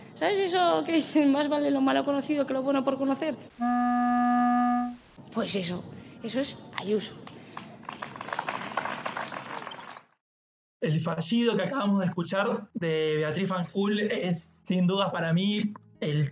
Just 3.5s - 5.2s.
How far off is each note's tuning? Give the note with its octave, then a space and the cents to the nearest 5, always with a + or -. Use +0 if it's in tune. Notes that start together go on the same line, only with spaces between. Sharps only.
B3 -20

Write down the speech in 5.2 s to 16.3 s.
Pues eso, eso es Ayuso. El fallido que acabamos de escuchar de Beatriz Fanjul es sin dudas para mí el